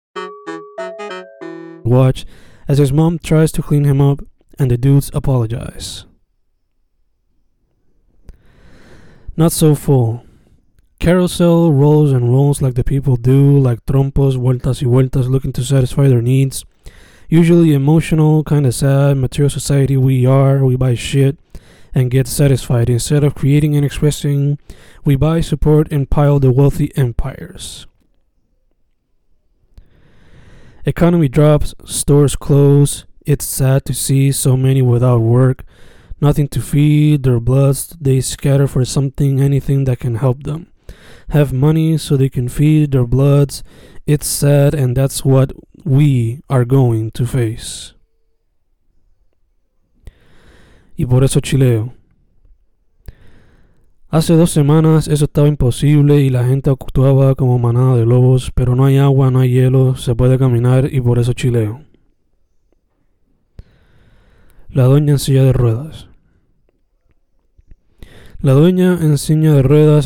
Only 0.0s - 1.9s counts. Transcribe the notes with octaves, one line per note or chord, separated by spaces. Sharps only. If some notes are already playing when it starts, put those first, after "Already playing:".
F#3 G#4
E3 G#4
F#3 E5
G#3
F#3 C#5
E3 F#4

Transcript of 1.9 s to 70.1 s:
watch as his mom tries to clean him up and the dudes apologize. Not so full. Carousel rolls and rolls like the people do, like trompos, vueltas y vueltas, looking to satisfy their needs. Usually emotional, kinda sad, material society we are, we buy shit and get satisfied. Instead of creating and expressing, we buy, support, and pile the wealthy empires. Economy drops, stores close. It's sad to see so many without work, nothing to feed their bloods. They scatter for something, anything that can help them. Have money so they can feed their bloods. It's sad, and that's what we are going to face. Y por eso chileo. Hace dos semanas eso estaba imposible y la gente actuaba como manada de lobos, pero no hay agua, no hay hielo, se puede caminar y por eso chileo. La dueña en silla de ruedas. La dueña en silla de ruedas